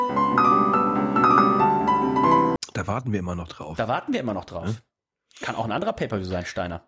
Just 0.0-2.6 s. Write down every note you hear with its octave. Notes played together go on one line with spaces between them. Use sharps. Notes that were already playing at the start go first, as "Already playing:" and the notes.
Already playing: B3 B5
C#2
C6
B2
D#6
D6
G3
B3 E6
C#2
B2 E6
D#6
D6
G3 D#6
D2 A5
D2
B5
C3
B5
E3 C6
B5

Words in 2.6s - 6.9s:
Da warten wir immer noch drauf. Da warten wir immer noch drauf. Kann auch ein anderer Pay-Per-View sein, Steiner.